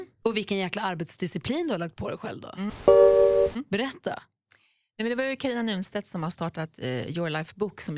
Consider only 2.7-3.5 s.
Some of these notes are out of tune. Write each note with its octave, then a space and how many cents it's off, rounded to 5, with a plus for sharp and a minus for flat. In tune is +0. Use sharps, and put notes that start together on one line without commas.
G4 +0 A#4 +0 D5 -45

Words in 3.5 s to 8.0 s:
Berätta. Nej, men det var ju Carina Nunstedt som har startat eh, Your Life Book som